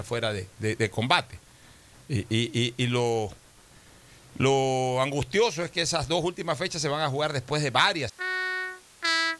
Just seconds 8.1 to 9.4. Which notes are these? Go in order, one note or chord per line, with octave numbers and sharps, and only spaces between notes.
F#4
E4